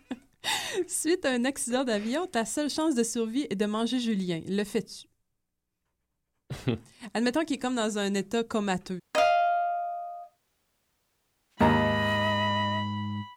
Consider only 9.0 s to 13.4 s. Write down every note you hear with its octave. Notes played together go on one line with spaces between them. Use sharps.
D#5 F5
D#2 G#2 D#5 A#5 B5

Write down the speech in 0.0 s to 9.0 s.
Suite à un accident d'avion, ta seule chance de survie est de manger Julien. Le fais-tu? Admettons qu'il est comme dans un état comateux.